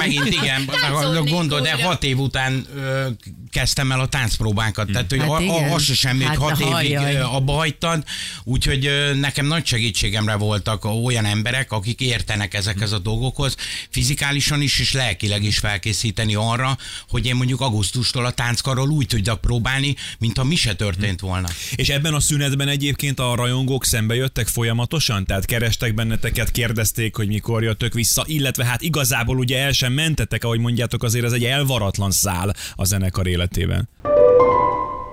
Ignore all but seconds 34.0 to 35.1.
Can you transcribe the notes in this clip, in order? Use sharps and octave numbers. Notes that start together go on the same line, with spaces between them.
D5
B4
B4
C6
B5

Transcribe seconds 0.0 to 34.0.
megint, igen. Táncolnék Gondol, de hat év után ö, kezdtem el a táncpróbánkat. Tehát, hogy Hát hát igen. az se semmi, hogy Hát, hat évig halljaj. abba hagytad. Úgyhogy ö, nekem nagy segítségemre voltak olyan emberek, akik értenek ezekhez a dolgokhoz, fizikálisan is és lelkileg is felkészíteni arra, hogy én mondjuk augusztustól a tánckarral úgy tudjak próbálni, mintha mi se történt volna. És ebben a szünetben egyébként a rajongók szembe jöttek folyamatosan? Tehát kerestek benneteket, kérdezték, hogy mikor jöttök vissza, illetve hát igazából ugye el sem mentetek, ahogy mondjátok, azért ez egy elvaratlan szál a zenekar életében.